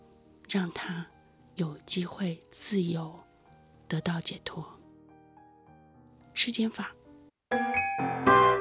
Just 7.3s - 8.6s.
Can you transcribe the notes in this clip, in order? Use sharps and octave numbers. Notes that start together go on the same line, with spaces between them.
A#3 B3 G5 G#6
C#7 D#7
F1 F2
B1 G4 B4 C6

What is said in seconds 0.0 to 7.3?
让他有机会自由得到解脱。世间法